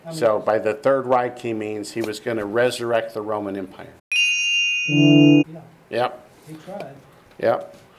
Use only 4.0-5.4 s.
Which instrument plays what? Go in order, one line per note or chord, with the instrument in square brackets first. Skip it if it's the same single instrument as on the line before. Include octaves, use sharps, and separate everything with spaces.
[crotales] D#7 F7
[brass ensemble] D3 E3